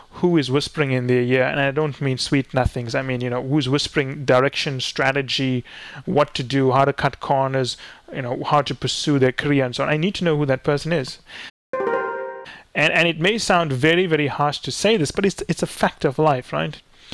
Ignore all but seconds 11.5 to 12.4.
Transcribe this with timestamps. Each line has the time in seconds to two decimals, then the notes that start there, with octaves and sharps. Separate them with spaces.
11.73 C5
11.80 G4
11.87 A#4
11.94 C5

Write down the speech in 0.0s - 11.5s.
who is whispering in their ear. And I don't mean sweet nothings. I mean, you know, who's whispering direction, strategy, what to do, how to cut corners, you know, how to pursue their career and so on. I need to know who that person is.